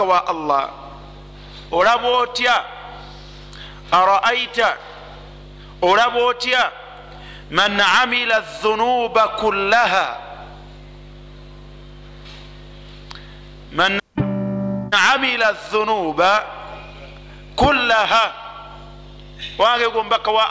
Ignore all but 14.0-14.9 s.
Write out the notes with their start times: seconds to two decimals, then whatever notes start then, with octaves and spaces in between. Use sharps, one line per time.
14.18 D2 B2 G3 D4